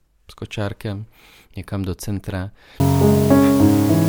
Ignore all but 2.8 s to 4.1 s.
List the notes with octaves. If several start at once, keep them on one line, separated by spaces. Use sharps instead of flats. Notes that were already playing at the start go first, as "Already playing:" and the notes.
Already playing: F#2 C#3
G#3
C#4
G#2
E3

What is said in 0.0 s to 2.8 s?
s kočárkem, někam do centra,